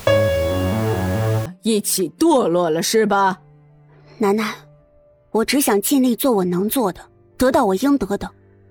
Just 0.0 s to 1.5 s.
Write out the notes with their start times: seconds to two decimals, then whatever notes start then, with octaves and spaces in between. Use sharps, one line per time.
0.07 G#2 C#5
0.28 E2
0.50 F#2
0.72 A2
0.93 F#2
1.15 A2